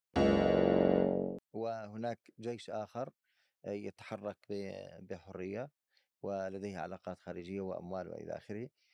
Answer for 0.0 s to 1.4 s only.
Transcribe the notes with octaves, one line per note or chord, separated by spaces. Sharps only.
F#1 C#2